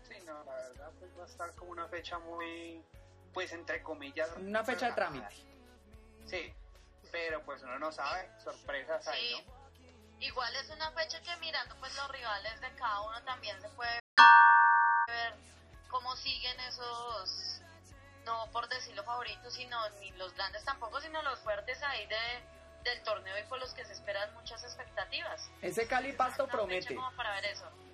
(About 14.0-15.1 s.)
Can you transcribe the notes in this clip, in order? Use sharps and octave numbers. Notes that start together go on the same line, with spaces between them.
A#5 C#6 D6 F#6 G6 A6